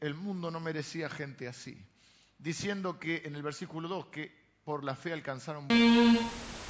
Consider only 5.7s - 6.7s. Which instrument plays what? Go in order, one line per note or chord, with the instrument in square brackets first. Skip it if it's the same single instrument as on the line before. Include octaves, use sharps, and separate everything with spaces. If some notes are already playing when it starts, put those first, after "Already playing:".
Already playing: [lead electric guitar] A#3